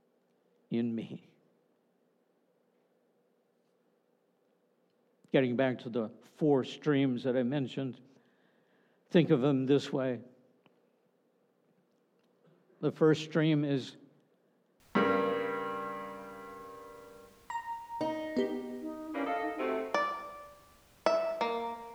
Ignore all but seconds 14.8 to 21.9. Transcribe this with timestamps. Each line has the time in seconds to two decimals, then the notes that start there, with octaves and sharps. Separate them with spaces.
14.95 G2 C#3 G3 A#3
17.50 A#5
18.01 D#4
18.37 B3 G4
18.82 D#4
19.14 E3 G3 A#3 C#4
19.27 A4 D#5 F5
19.42 D#4
19.59 C3 A3 F#4
19.94 D5
21.06 E5
21.41 A#3